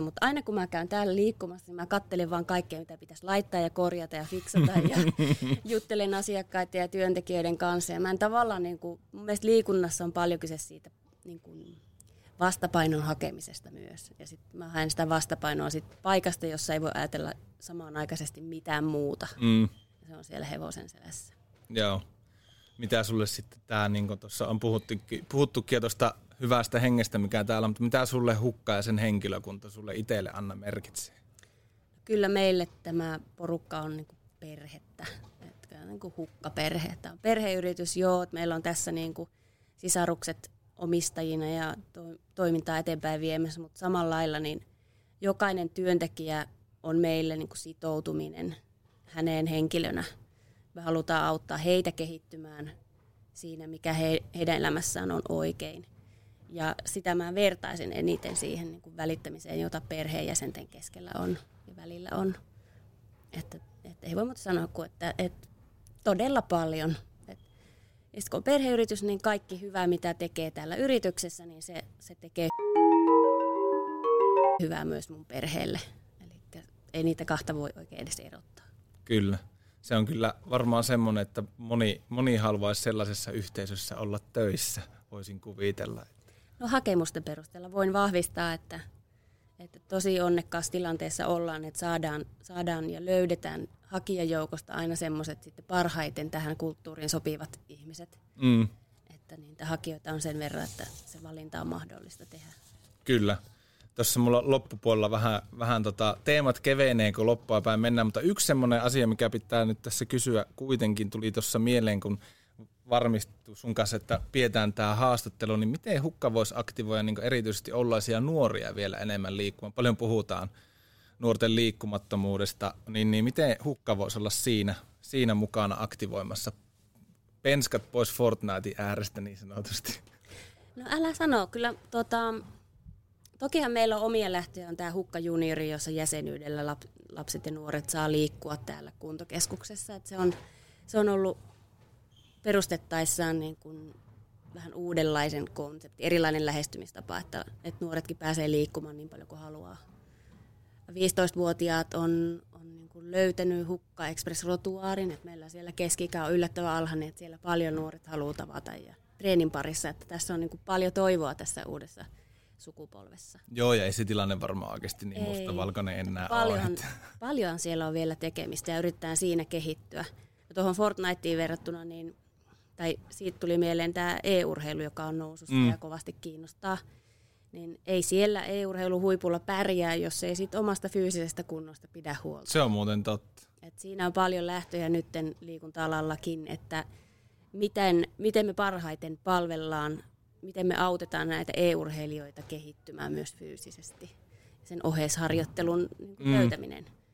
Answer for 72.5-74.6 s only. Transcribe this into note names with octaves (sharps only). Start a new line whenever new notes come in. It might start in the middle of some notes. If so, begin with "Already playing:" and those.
Already playing: A#5
G#4
E4 G#5
E4 A#5
A#4 B5
C#5
C#5 B5
G4
D#4
D#4
A#4 C#6
G4 B5
C#5 A#5
G5